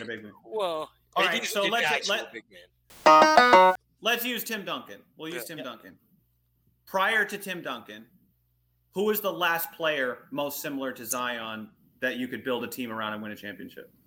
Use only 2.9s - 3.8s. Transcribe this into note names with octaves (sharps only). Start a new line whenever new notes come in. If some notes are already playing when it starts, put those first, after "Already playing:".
D#3 D#5
D#4
B3 F#5
F#3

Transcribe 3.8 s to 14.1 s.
Let's use Tim Duncan. We'll use Yeah. Tim Duncan. Prior to Tim Duncan, who was the last player most similar to Zion that you could build a team around and win a championship?